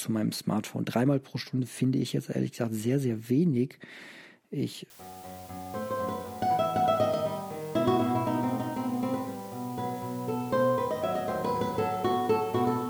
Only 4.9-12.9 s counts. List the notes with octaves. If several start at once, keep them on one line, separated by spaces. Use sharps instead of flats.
F#2
F#2
F#2
A3 C5
C5
F#2
B4
F#2
F#5
E3
E5
G3 F#5
E5
D#3 D#5
D#5
G3
D#3
B2 E4
F#4
B2 E4
E4
B2 D#4
C4
A3
D#4
B2 C4
B3
G3 C4
B4
G3
B2
F#3 B4
B2
B3 A4
B2 C5
D#2 B4
D#5
F#3 E5
D#5
D#2 C5
B4
F#3
B4
F#3 A4
B3 F#4
F#3 A4
B2 F#4
A4